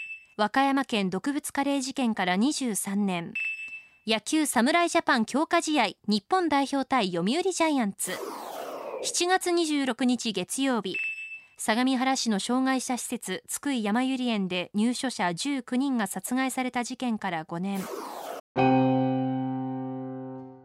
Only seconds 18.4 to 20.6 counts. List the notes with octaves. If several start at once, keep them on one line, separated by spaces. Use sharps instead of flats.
C3 C4 G4 F#5 G5 D#7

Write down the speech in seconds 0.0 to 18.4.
和歌山県毒物カレー事件から23年。野球侍ジャパン強化試合日本代表対読売ジャイアンツ。7月26日月曜日、相模原市の障害者施設津久井やまゆり園で入所者19人が殺害された事件から5年。